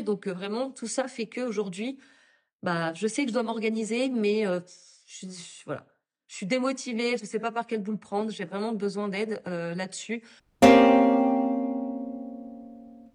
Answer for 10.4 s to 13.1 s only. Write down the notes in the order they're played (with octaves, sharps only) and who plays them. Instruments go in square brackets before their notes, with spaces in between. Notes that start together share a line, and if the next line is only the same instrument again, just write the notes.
[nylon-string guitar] A#3 C4 C#4 G4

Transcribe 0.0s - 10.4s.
Donc euh, vraiment, tout ça fait que aujourd'hui, bah, je sais que je dois m'organiser, mais je, voilà, je suis démotivée, je sais pas par quel bout le prendre. J'ai vraiment besoin d'aide là-dessus